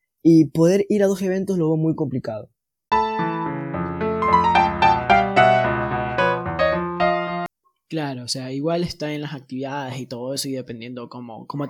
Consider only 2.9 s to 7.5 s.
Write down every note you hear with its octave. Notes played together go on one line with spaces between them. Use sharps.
A3 A5 B5
E3
C#3
F2
A3
C6
F2 B5
A#5
C#2 G5 A5
B2 G5 A5
G3 F5 G5
B2 E5 F#5
C#2
B2
F3 B4 C#5
E2
C#5 D#5
F3
F3 D#5 F5
F3